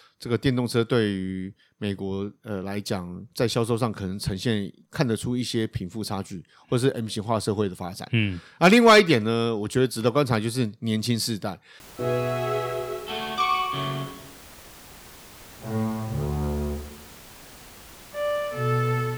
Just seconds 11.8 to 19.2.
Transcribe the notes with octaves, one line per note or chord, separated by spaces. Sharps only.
B2 F#4 G#4 E5
A3 F#4 A4
F#4 C#6 D6
C#3 F#3 A3
A2
D2
D5
B2 A4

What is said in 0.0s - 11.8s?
这个电动车对于美国呃来讲，在销售上可能呈现看得出一些贫富差距，或是 M 型化社会的发展，嗯，啊，另外一点呢，我觉得值得观察就是年轻世代，